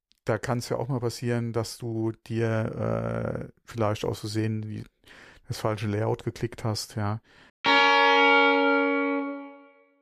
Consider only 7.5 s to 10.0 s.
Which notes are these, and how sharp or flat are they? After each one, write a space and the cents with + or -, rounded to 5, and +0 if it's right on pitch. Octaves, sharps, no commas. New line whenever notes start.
C#4 +20 A#4 -5